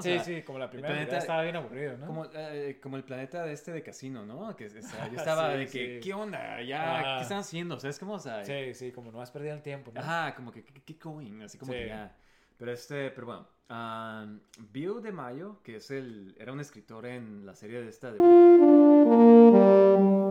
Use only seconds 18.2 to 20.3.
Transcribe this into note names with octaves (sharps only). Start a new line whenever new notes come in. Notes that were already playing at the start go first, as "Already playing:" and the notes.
Already playing: F4
D4
A#3
G3
G3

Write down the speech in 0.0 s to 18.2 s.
O Sí, sea, sí, como la primera planeta- estaba bien aburrido, ¿no? Como, eh, como el planeta de este de casino, ¿no? Que o sea, yo estaba Sí, de que, sí. ¿qué onda? Ya, Ajá. ¿qué están haciendo? ¿Sabes cómo? O sea, Sí, sí, como no has perdido el tiempo, ¿no? Ajá, como que, ¿qué, qué going? Así como Sí. que ya. Pero este, pero bueno. um, Bill de Mayo, que es el, era un escritor en la serie de esta de